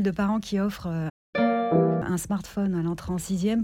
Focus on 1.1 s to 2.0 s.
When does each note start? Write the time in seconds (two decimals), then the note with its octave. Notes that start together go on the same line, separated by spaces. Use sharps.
1.35 A#3 D5
1.71 E3 G3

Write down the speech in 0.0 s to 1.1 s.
de parents qui offrent euh,